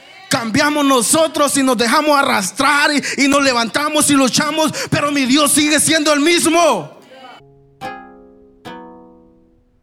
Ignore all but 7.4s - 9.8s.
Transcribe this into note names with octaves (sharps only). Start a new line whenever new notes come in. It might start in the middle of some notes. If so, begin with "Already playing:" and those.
Already playing: C#3
G3 C4 F4 G#4
F#3 B3 E4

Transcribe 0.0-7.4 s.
cambiamos nosotros y nos dejamos arrastrar y, nos levantamos y luchamos, pero mi Dios sigue siendo el mismo.